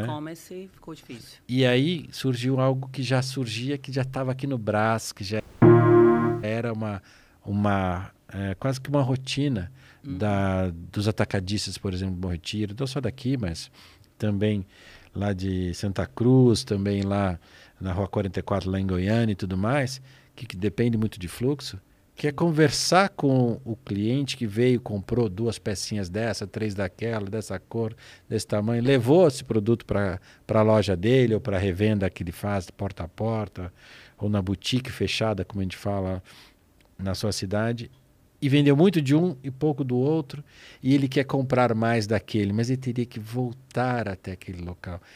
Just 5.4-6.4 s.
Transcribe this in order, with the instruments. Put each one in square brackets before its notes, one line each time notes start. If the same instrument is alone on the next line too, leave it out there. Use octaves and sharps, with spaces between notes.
[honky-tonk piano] A#2 D#3